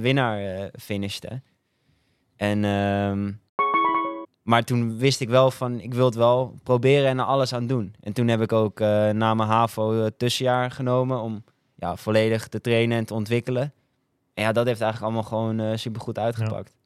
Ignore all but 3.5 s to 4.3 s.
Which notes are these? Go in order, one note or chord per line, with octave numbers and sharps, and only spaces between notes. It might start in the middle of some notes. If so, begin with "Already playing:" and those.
G#4 C#6
E4 C#6
B5
E4
C#6
C#5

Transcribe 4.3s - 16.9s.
maar toen wist ik wel van, ik wil het wel proberen en er alles aan doen. En toen heb ik ook eh, na mijn HAVO eh, tussenjaar genomen om ja, volledig te trainen en te ontwikkelen. En ja, dat heeft eigenlijk allemaal gewoon eh super goed uitgepakt.